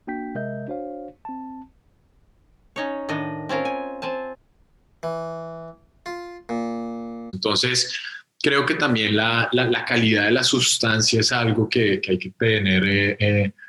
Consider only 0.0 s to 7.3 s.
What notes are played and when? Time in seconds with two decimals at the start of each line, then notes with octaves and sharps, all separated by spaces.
0.07 A#3 D4 F#4 G5 G6 B6
0.35 C3 G#3 A#4 D#5 E5 G6
0.68 D4 F#4 C5 C#5 F5
1.25 C4 A5
2.76 C#4 D#4 C#5
3.09 A2 D#3 D4 D#5
3.49 C4 C#4 F4 A#4
3.65 G#5
4.02 C4 G#5 A5
5.03 E3
6.06 F4
6.49 A#2